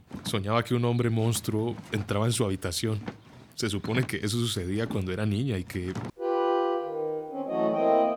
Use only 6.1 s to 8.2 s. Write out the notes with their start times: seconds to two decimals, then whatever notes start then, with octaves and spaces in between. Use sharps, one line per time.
6.19 F4 G4 B4
6.83 D#3
7.30 C4 C#4
7.47 E3 F#3 A3 E4 F#4 D#5
7.73 A#3 C4 E4 D#5 G5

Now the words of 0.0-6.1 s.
Soñaba que un hombre monstruo entraba en su habitación. Se supone que eso sucedía cuando era niña y que